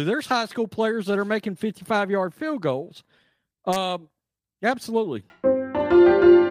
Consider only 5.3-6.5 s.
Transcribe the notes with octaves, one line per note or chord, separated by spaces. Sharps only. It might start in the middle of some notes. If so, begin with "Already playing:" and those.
C4
D4
F4
G4
F4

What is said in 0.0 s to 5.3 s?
There's high school players that are making 55 yard field goals. Um, Absolutely.